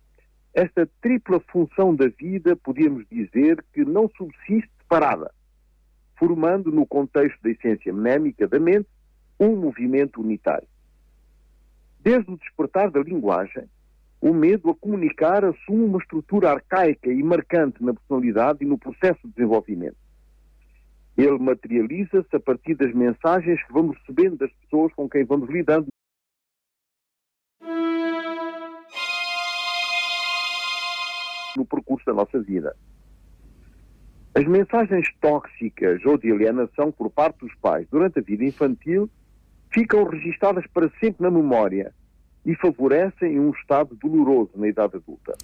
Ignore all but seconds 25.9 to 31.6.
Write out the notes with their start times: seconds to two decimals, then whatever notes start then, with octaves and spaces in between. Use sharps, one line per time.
27.64 E4
28.94 F5 C6 D#6